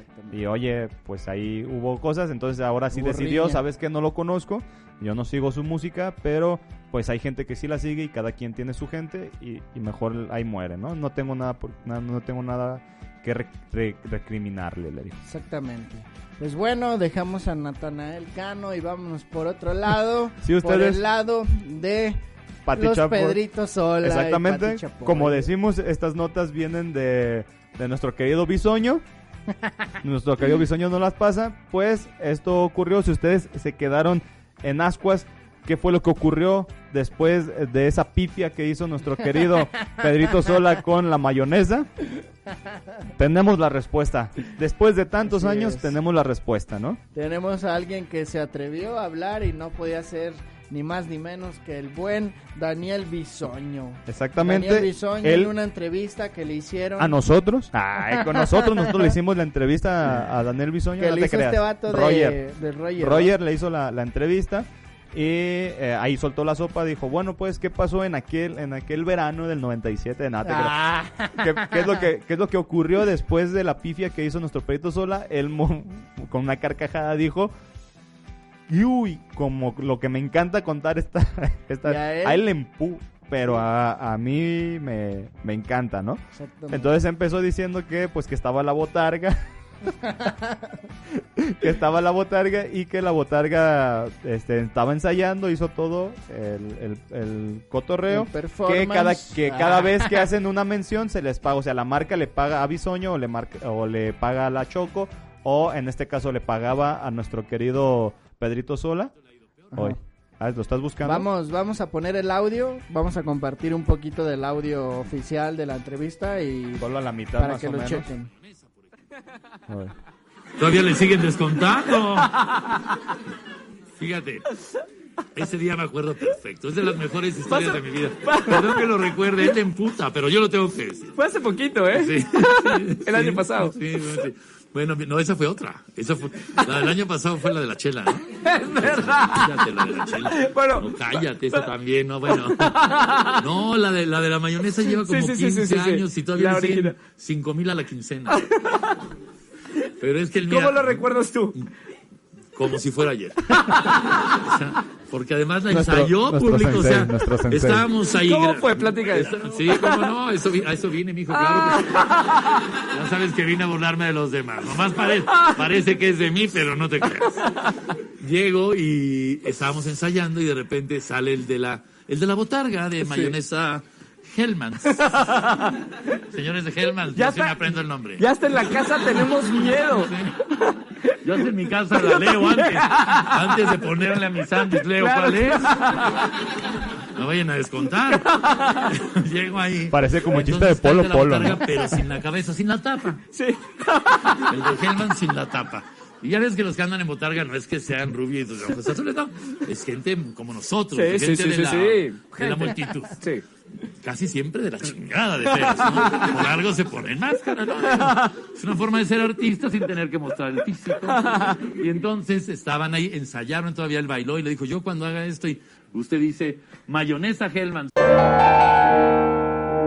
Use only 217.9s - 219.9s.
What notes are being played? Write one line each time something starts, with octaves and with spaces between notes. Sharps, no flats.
D#2 D#3 C5 D5
F#5 G#5
G5 A5
A5
F#5 G#5
D#2 D#3
D#3